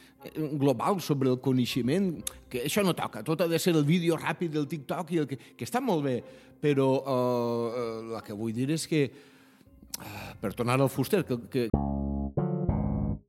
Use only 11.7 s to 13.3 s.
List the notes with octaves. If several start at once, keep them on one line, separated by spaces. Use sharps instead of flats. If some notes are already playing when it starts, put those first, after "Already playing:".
C#2
D3 F3 F#3
G#1 C#2 F#2 B2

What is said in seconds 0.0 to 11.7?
global sobre el coneixement, que això no toca, tot ha de ser el vídeo ràpid del TikTok, i el que, que està molt bé, però eh, el que vull dir és que eh, per tornar al Fuster, que, que,